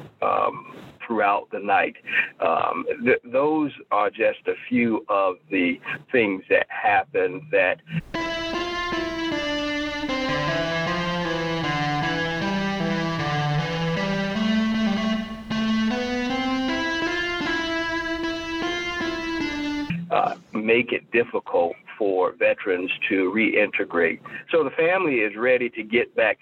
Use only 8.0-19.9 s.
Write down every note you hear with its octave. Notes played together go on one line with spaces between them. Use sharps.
E4
F4
E4
D4
C4
D3
E3
F3
E3
D3
E3
G3
E3
D3
E3
G3
A3
A3
G3
A3
A3
B3
C4
E4
E4
F4
D4
E4
E4
F4
E4
D4